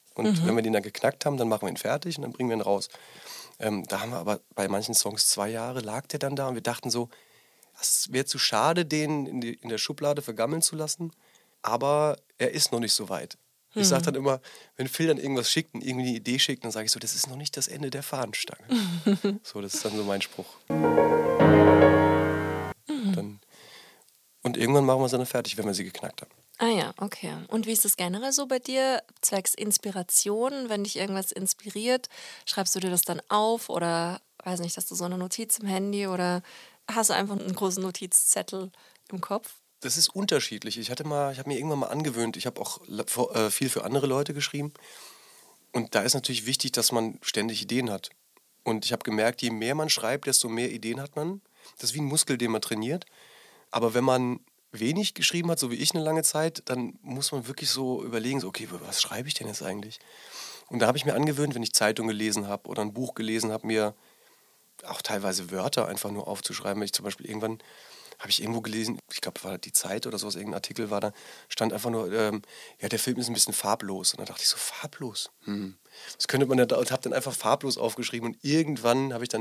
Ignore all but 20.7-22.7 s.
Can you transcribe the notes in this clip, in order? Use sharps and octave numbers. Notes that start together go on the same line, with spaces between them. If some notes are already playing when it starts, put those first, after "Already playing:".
Already playing: D#3 A#3 C#4
A#4
A#4 C#5
A#4
C5
F#2 D#3 G#3 A#4 C#5
C5 D#5
A#4 C#5
A#4 C#5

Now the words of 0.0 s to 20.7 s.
Und mhm. wenn wir den dann geknackt haben, dann machen wir ihn fertig und dann bringen wir ihn raus. Ähm, da haben wir aber bei manchen Songs zwei Jahre, lag der dann da und wir dachten so, es wäre zu schade, den in, die, in der Schublade vergammeln zu lassen aber er ist noch nicht so weit. Ich sage dann immer, wenn Phil dann irgendwas schickt und irgendwie eine Idee schickt, dann sage ich so, das ist noch nicht das Ende der Fahnenstange. so, das ist dann so mein Spruch.